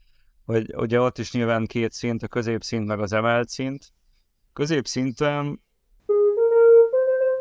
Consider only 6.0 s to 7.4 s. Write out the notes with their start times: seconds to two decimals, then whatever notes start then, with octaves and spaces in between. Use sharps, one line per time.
6.09 G#4
6.37 A#4
6.51 A#4
6.93 C5
7.07 C5
7.20 C5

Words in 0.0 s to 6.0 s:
Hogy ugye ott is nyilván két szint, a középszint meg az emelt szint. Középszinten